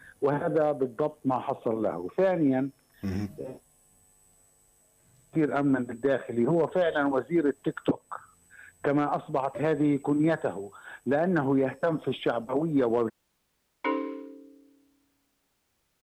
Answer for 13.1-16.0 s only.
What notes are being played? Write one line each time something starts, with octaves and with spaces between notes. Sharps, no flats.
C#4 D#4 G4 A4 C5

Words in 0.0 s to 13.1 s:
وهذا بالضبط ما حصل له. ثانيا وزير أمن الداخلي هو فعلا وزير التيك توك. كما أصبحت هذه كنيته لأنه يهتم في الشعبوية